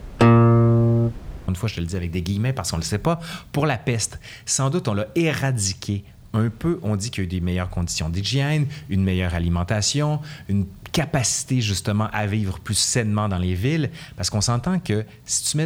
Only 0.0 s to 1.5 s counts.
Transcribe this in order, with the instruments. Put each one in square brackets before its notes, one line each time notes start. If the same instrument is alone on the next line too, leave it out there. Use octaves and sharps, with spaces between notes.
[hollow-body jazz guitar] A#2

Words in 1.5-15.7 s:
une fois, je te le dis avec des guillemets parce qu'on ne le sait pas. Pour la peste, sans doute, on l'a éradiqué un peu. On dit qu'il y a eu des meilleures conditions d'hygiène, une meilleure alimentation, une capacité justement à vivre plus sainement dans les villes, parce qu'on s'entend que si tu mets